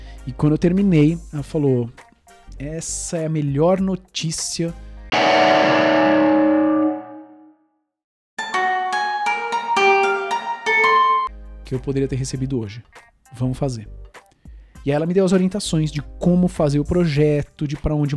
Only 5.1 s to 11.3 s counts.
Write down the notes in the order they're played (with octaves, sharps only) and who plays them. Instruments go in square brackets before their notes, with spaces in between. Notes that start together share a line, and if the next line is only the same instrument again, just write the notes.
[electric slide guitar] D#4 C#5 D5 E5 F#5 G#5
[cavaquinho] A5
F#4
G#5
A#4
A#5
G4
F5
A#5
A4
C6